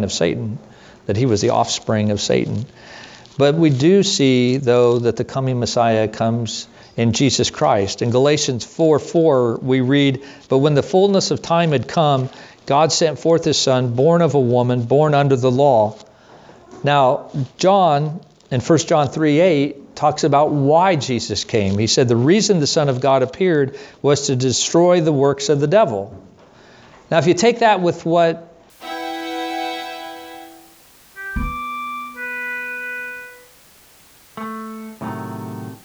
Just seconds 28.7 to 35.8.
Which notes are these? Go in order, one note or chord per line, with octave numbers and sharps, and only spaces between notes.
E4 B4 E5 F#5 G5
G4
B3 D6
B4
A3
A2 C3 D#3 F#3 A3